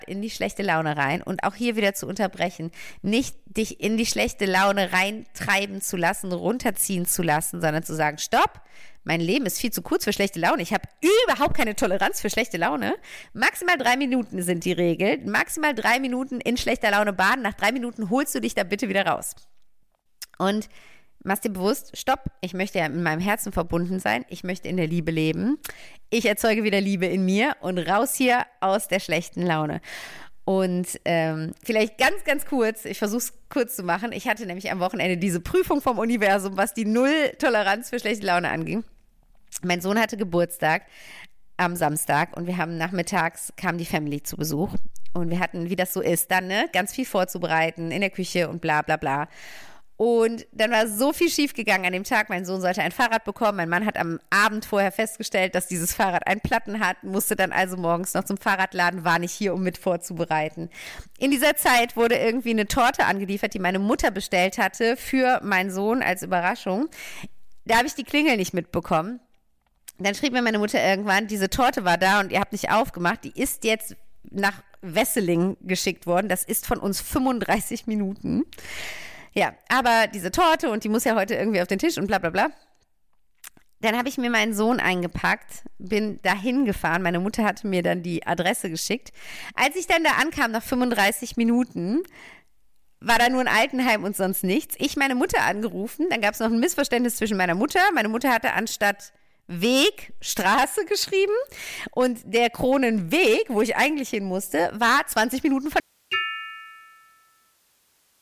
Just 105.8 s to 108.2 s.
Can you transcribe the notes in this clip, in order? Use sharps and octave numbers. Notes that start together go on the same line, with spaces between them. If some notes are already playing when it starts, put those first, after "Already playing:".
E6 A6 C#7 D#7 F7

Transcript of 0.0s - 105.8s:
in die schlechte Laune rein und auch hier wieder zu unterbrechen, nicht dich in die schlechte Laune reintreiben zu lassen, runterziehen zu lassen, sondern zu sagen, stopp, mein Leben ist viel zu kurz für schlechte Laune. Ich habe überhaupt keine Toleranz für schlechte Laune. Maximal drei Minuten sind die Regel. Maximal drei Minuten in schlechter Laune baden. Nach drei Minuten holst du dich da bitte wieder raus. Und machst dir bewusst, stopp, ich möchte ja mit meinem Herzen verbunden sein, ich möchte in der Liebe leben, ich erzeuge wieder Liebe in mir und raus hier aus der schlechten Laune. Und ähm, vielleicht ganz, ganz kurz, ich versuche es kurz zu machen. Ich hatte nämlich am Wochenende diese Prüfung vom Universum, was die Null-Toleranz für schlechte Laune anging. Mein Sohn hatte Geburtstag am Samstag und wir haben nachmittags kam die Family zu Besuch und wir hatten, wie das so ist, dann ne, ganz viel vorzubereiten in der Küche und bla bla bla. Und dann war so viel schiefgegangen an dem Tag. Mein Sohn sollte ein Fahrrad bekommen. Mein Mann hat am Abend vorher festgestellt, dass dieses Fahrrad einen Platten hat, musste dann also morgens noch zum Fahrradladen, war nicht hier, um mit vorzubereiten. In dieser Zeit wurde irgendwie eine Torte angeliefert, die meine Mutter bestellt hatte für meinen Sohn als Überraschung. Da habe ich die Klingel nicht mitbekommen. Dann schrieb mir meine Mutter irgendwann, diese Torte war da und ihr habt nicht aufgemacht. Die ist jetzt nach Wesseling geschickt worden. Das ist von uns 35 Minuten. Ja, aber diese Torte und die muss ja heute irgendwie auf den Tisch und bla bla bla. Dann habe ich mir meinen Sohn eingepackt, bin dahin gefahren. Meine Mutter hatte mir dann die Adresse geschickt. Als ich dann da ankam, nach 35 Minuten, war da nur ein Altenheim und sonst nichts. Ich meine Mutter angerufen, dann gab es noch ein Missverständnis zwischen meiner Mutter. Meine Mutter hatte anstatt Weg, Straße geschrieben und der Kronenweg, wo ich eigentlich hin musste, war 20 Minuten von